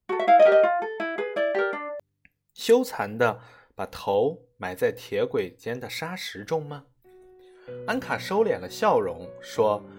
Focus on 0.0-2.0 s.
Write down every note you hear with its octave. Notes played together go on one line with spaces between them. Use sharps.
F#4 A4
E5
E4 F5
D#5
G4 A#4
D#5
F4
A4
E4
G#4 B4
E4 D5
G4 A#4
D4